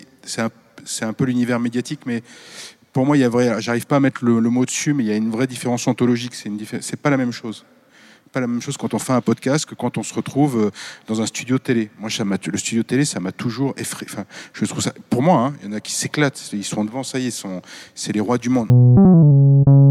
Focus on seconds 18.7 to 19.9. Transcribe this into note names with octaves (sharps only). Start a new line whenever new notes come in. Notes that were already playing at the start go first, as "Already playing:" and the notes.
Already playing: B2
G3
F#3
E3
D3
C#3
C#3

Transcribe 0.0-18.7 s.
c'est un peu l'univers médiatique, mais pour moi, il y a vrai, j'arrive pas à mettre le, mot dessus, mais il y a une vraie différence ontologique. C'est une pas la même chose. Pas la même chose quand on fait un podcast que quand on se retrouve euh, dans un studio télé. Moi, le studio télé, ça m'a toujours effrayé. Enfin, je trouve ça. Pour moi, hein, il y en a qui s'éclatent. Ils sont devant, ça y est. C'est les rois du monde.